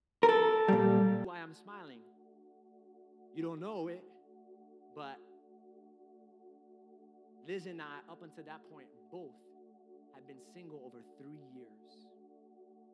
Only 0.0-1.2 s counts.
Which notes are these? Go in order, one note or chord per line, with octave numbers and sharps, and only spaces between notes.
A#4
A4
A#2 G3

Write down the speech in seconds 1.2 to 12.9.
why I'm smiling. You don't know it, but Liz and I, up until that point, both had been single over three years.